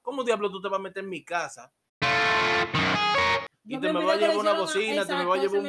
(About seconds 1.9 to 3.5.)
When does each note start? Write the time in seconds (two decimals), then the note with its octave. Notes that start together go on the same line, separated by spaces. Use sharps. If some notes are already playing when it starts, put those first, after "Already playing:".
2.03 A3 F4
2.75 F#2 D#3
2.95 G#4
3.15 A#4 C#5